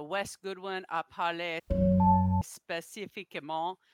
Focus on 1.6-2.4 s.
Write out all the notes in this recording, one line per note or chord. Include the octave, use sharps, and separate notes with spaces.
F#2 C#5
A5